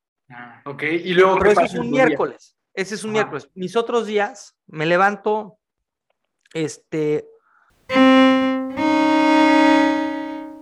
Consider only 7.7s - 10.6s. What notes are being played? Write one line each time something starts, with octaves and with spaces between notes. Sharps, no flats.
C4
C#4 D#4